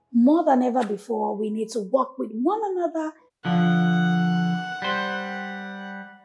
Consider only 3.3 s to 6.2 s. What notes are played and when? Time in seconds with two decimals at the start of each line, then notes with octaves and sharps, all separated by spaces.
3.45 D3 F3 F#5
4.82 G3 C5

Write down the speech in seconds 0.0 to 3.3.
More than ever before, we need to work with one another